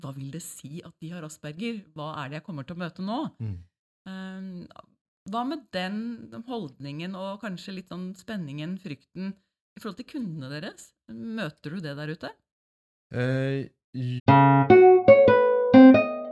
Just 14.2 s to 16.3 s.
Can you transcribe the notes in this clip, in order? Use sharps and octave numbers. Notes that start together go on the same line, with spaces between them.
C#3
F#4
C#5
B4
C4
D#5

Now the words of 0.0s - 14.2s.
hva vil det si at de har asperger? Hva er det jeg kommer til å møte nå? Mm. Um, hva med den holdningen og kanskje litt sånn spenningen, frykten, i forhold til kundene deres? Møter du det der ute? Eh,